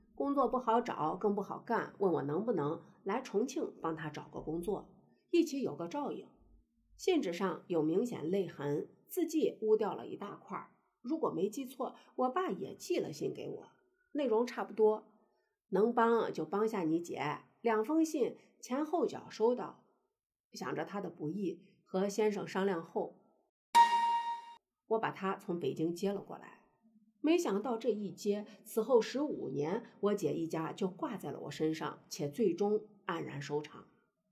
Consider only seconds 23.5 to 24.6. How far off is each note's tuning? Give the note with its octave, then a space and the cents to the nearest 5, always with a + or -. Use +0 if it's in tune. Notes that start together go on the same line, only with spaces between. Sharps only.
A#5 +5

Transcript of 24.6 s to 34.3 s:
我把他从北京接了过来。没想到这一接，此后十五年，我姐一家就挂在了我身上，且最终黯然收场。